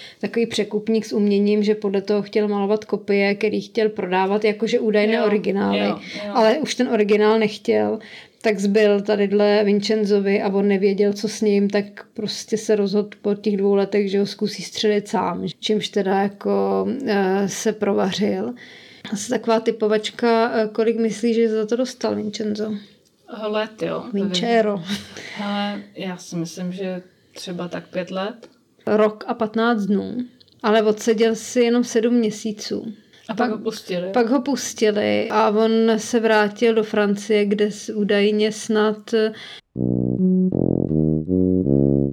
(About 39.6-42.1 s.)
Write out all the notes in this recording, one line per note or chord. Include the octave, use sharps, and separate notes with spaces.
B1
F#3
F1
D#2
F#2
C#2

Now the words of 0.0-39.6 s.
takový překupník s uměním, že podle toho chtěl malovat kopie, který chtěl prodávat jakože údajné Jo, originály. jo, jo. Ale už ten originál nechtěl tak zbyl tadyhle Vincenzovi a on nevěděl, co s ním, tak prostě se rozhodl po těch dvou letech, že ho zkusí střelit sám, čímž teda jako eh, se provařil. Asi taková typovačka, eh, kolik myslí, že za to dostal Vincenzo? Let, jo. Vincero. Ale já si myslím, že třeba tak pět let. Rok a 15 dnů. Ale odseděl si jenom sedm měsíců. A pak ho pustili. Pak ho pustili a on se vrátil do Francie, kde údajně snad eh,